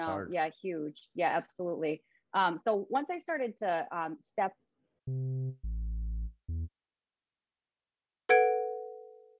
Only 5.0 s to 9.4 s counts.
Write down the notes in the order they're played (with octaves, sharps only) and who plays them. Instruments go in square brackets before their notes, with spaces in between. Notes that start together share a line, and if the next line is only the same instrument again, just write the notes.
[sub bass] C3
A1
E2
[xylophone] A4 B4 F#5 G#6 D7